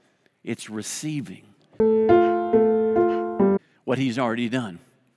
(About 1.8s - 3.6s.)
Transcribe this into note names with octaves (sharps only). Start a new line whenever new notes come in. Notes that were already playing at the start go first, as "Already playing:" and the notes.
Already playing: A3
F4
A3
F4
G3